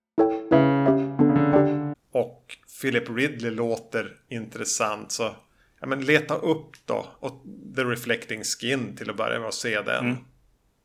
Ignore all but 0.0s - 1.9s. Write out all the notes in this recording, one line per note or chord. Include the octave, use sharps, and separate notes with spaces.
E4 A4 C#5 G5
C#3 E4 B4 E5
C#4 G4 C#5 E5
D3 B3 D4 A4
C#3
D3
D3 D4 G4 D5 G5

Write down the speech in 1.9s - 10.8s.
och Philip Ridley låter intressant så ja, men leta upp då och The Reflecting Skin till att börja med att se den.